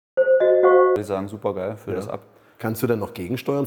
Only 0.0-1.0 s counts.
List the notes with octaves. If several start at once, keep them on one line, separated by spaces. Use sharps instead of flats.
C5
F#4 D#5
F#4 C5 F5 F#5 C#6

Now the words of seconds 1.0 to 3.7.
die sagen, super geil, füll Ja. das ab. Kannst du denn noch gegensteuern,